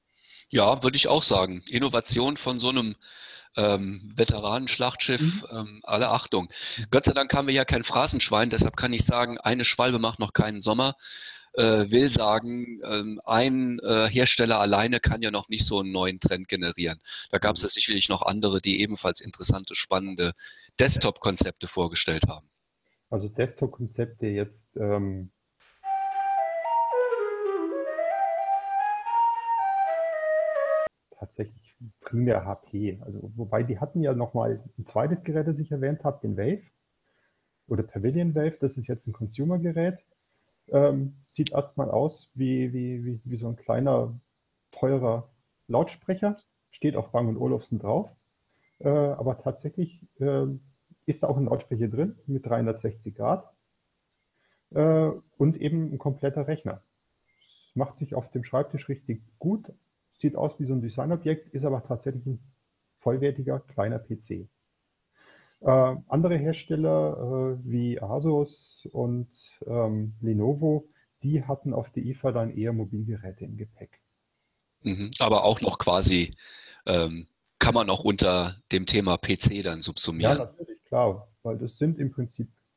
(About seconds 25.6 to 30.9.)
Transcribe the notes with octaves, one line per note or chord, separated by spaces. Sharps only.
G5
G5
E5
A#5
B4
A#4
G#4
G4
E4
C#5
D#5
E5
G5
E5
G5
G5
G#5
A#5
A#5
G5
E5
D#5
E5
D#5
C#5
D#5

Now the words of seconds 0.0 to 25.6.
Ja, würde ich auch sagen. Innovation von so einem ähm, Veteranenschlachtschiff, mhm. ähm, alle Achtung. Gott sei Dank haben wir ja kein Phrasenschwein, deshalb kann ich sagen, eine Schwalbe macht noch keinen Sommer. Äh, will sagen, ähm, ein äh, Hersteller alleine kann ja noch nicht so einen neuen Trend generieren. Da gab es ja sicherlich noch andere, die ebenfalls interessante, spannende Desktop-Konzepte vorgestellt haben. Also Desktop-Konzepte jetzt ähm,